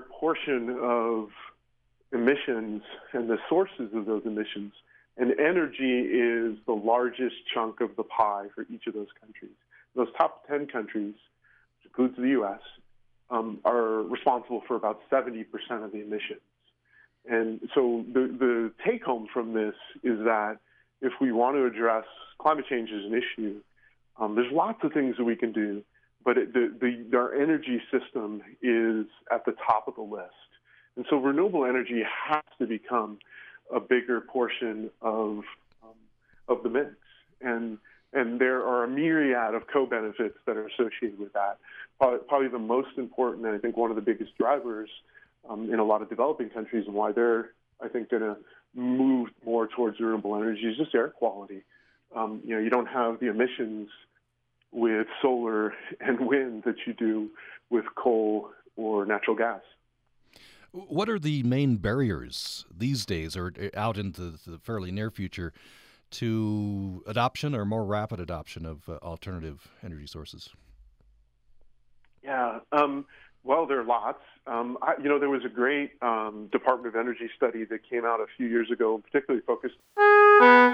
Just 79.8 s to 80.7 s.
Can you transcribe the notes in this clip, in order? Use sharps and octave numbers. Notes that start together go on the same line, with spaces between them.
G#4
B3